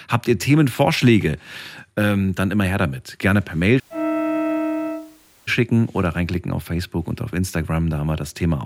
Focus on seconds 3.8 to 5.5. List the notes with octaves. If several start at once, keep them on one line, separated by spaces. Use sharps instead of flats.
D#4 E5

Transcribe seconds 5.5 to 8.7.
schicken oder reinklicken auf Facebook und auf Instagram. Da haben wir das Thema